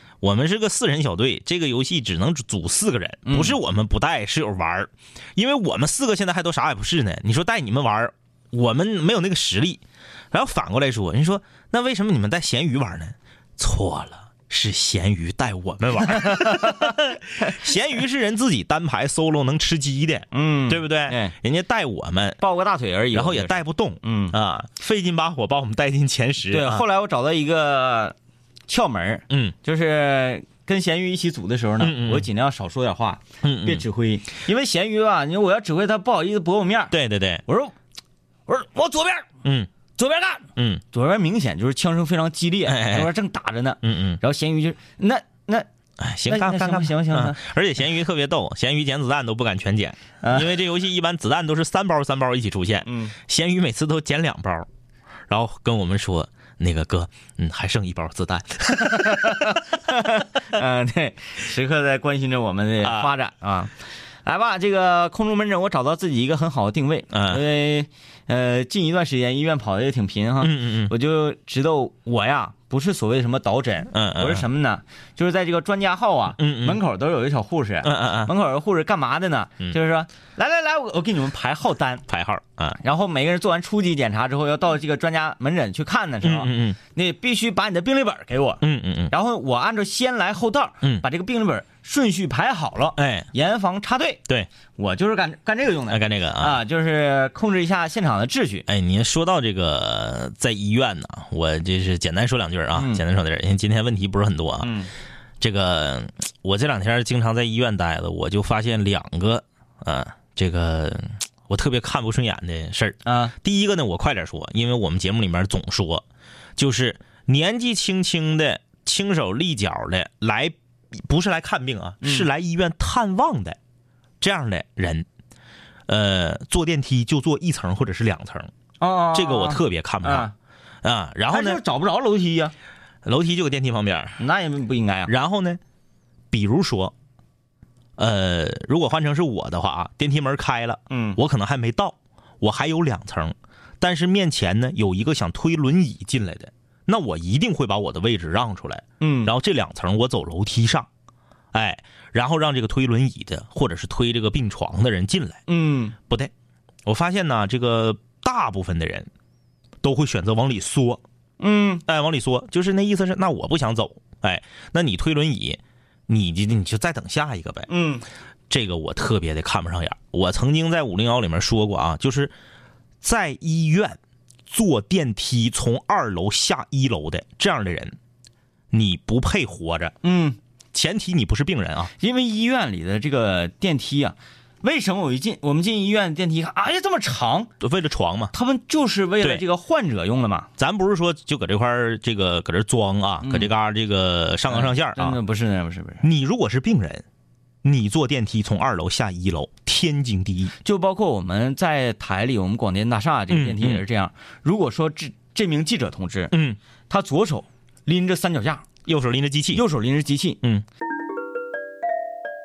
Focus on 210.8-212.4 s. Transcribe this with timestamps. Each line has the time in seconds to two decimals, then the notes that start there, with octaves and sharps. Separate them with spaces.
210.81 E4
210.90 D4
210.99 E4
211.09 G4
211.17 B4
211.35 B4
211.54 D5
211.83 F5
211.89 E5
212.25 D5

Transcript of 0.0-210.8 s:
我们是个四人小队，这个游戏只能组四个人，不是我们不带室友玩儿因为我们四个现在还都啥也不是呢。你说带你们玩儿我们没有那个实力。然后反过来说，人说那为什么你们带咸鱼玩呢？错了。是咸鱼带我们玩，咸鱼是人自己单排 solo 能吃鸡的，嗯，对不对？对人家带我们，抱个大腿而已，然后也带不动，嗯。啊，费劲巴火把我们带进前十。对，啊后来我找到一个窍门嗯。就是跟咸鱼一起组的时候呢，嗯嗯我尽量少说点话，嗯，嗯。别指挥，因为咸鱼吧，你说我要指挥他不好意思驳我面儿。对对对，我说我说往左边，嗯左边干，嗯。左边明显就是枪声非常激烈，哎哎哎。那边正打着呢，嗯嗯，然后咸鱼就那那哎，行，那那干干干，行吧行吧行而且咸鱼特别逗，咸鱼捡子弹都不敢全捡，啊。因为这游戏一般子弹都是三包三包一起出现，嗯，咸鱼每次都捡两包，然后跟我们说。那个哥，嗯，还剩一包子弹，嗯， 对，时刻在关心着我们的啊。发展啊。来吧，这个空中门诊，我找到自己一个很好的定位，嗯因为呃，近一段时间医院跑的也挺频哈，嗯嗯嗯，我就知道我呀不是所谓什么导诊，嗯嗯我是什么呢？就是在这个专家号啊，嗯嗯。门口都有一小护士，嗯嗯嗯，门口有个护士干嘛的呢？嗯。就是说，来来来，我我给你们排号单，排号啊，然后每个人做完初级检查之后，要到这个专家门诊去看的时候，嗯嗯你必须把你的病历本给我，嗯嗯嗯，然后我按照先来后到，嗯把这个病历本顺序排好了，哎，严防插队。对，我就是干干这个用的干这个啊。啊，就是控制一下现场的秩序。哎，您说到这个在医院呢，我就是简单说两句啊，嗯简单说两句，因为今天问题不是很多啊。嗯这个我这两天经常在医院待着，我就发现两个啊，这个我特别看不顺眼的事儿。啊，第一个呢，我快点说，因为我们节目里面总说，就是年纪轻轻的、轻手利脚的来，不是来看病啊，嗯是来医院探望的这样的人，呃，坐电梯就坐一层或者是两层，哦，这个我特别看不上。啊，啊。然后呢，找不着楼梯呀，楼梯就搁电梯旁边，那也不应该啊。然后呢，比如说，呃，如果换成是我的话啊，电梯门开了。嗯，我可能还没到，我还有两层，但是面前呢有一个想推轮椅进来的，那我一定会把我的位置让出来，嗯，然后这两层我走楼梯上，哎，然后让这个推轮椅的或者是推这个病床的人进来。嗯不对，我发现呢，这个大部分的人都会选择往里缩，嗯哎，往里缩，就是那意思是，那我不想走，哎，那你推轮椅，你就你就再等下一个呗。嗯这个我特别的看不上眼。我曾经在五零幺里面说过啊，就是在医院坐电梯从二楼下一楼的这样的人，你不配活着。嗯，前提你不是病人啊。因为医院里的这个电梯啊，为什么我一进我们进医院电梯看，哎呀这么长？为了床嘛，他们就是为了这个患者用的嘛。咱不是说就搁这块儿这个搁这装啊，搁这嘎、这个上纲上线儿啊。真的不是那不是不是，你如果是病人，你坐电梯从二楼下一楼，天经地义。就包括我们在台里，我们广电大厦这个电梯也是这样。如果说这这名记者同志，嗯，他左手拎着三脚架，右手拎着机器，右手拎着机器，嗯，